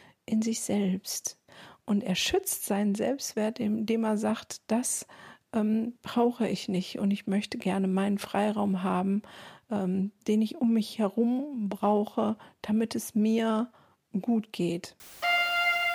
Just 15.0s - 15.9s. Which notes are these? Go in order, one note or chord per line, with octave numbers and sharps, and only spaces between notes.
F5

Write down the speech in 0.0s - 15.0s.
in sich selbst. Und er schützt seinen Selbstwert, indem er sagt, das ähm, brauche ich nicht und ich möchte gerne meinen Freiraum haben, ähm, den ich um mich herum brauche, damit es mir gut geht.